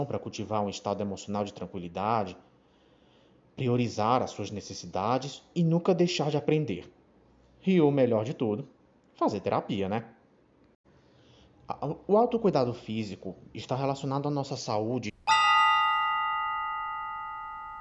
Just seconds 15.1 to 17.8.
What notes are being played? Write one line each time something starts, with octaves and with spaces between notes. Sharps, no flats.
G#5 A5 D#6 F6 B6 F7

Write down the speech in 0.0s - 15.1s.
para cultivar um estado emocional de tranquilidade, priorizar as suas necessidades e nunca deixar de aprender. E o melhor de tudo, fazer terapia, né? O autocuidado físico está relacionado à nossa saúde